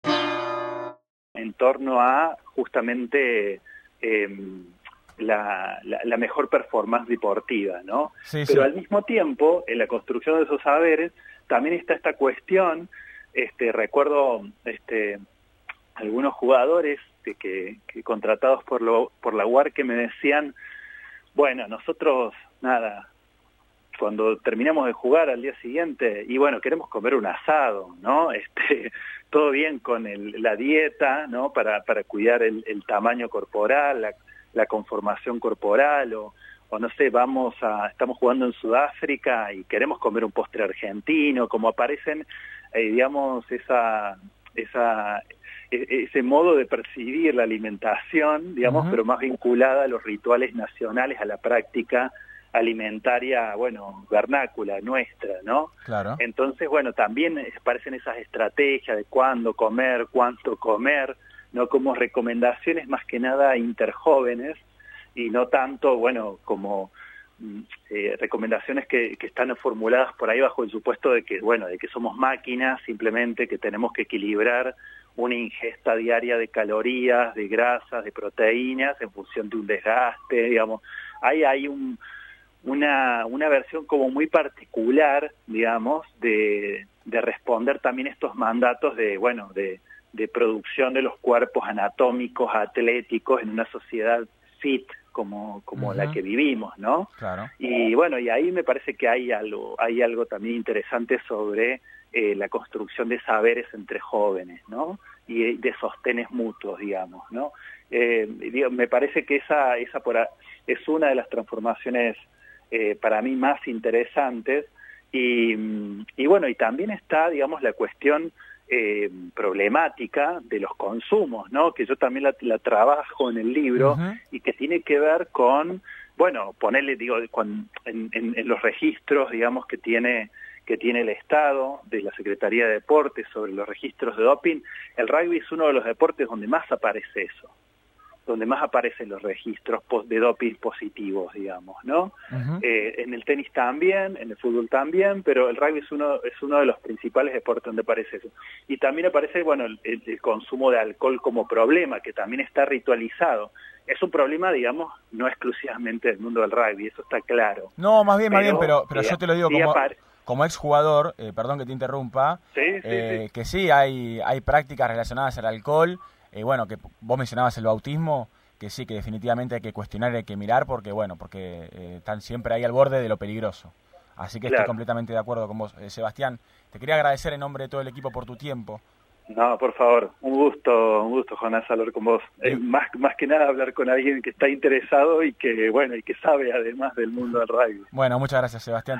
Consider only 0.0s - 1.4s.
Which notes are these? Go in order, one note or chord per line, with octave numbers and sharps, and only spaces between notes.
B2 D4 F4